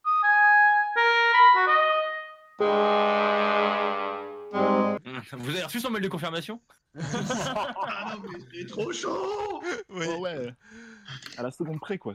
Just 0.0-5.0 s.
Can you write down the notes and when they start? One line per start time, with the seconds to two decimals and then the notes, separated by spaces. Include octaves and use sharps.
0.06 D#6
0.23 G#5
0.97 A#4
1.34 B5
1.56 F#4
1.67 D#5
2.60 G2 G#3 G#4 G5
4.53 G#2 G3 G#3 C4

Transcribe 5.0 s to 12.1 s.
Vous avez reçu son mail de confirmation? Ah non, mais c'est trop chaud Oui. Oh ouais. À la seconde près, quoi.